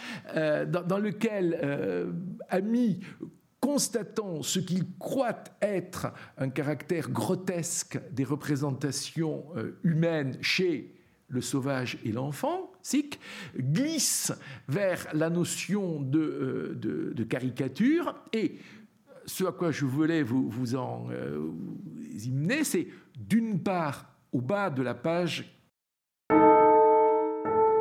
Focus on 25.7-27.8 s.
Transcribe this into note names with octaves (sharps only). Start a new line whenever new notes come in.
D#4 A4
A4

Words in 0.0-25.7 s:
dans, dans, lequel Ami constatant ce qu'il croit être un caractère grotesque des représentations euh, humaines chez le sauvage et l'enfant, Sic, glisse vers la notion de, de, caricature. Et ce à quoi je voulais vous, vous en euh, c'est d'une part, au bas de la page